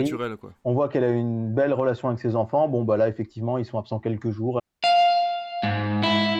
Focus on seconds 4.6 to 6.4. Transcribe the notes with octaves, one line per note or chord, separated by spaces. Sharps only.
F5
G#2
E4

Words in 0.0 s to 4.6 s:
naturel quoi. On voit qu'elle a une belle relation avec ses enfants. Bon, bah là, effectivement, ils sont absents quelques jours.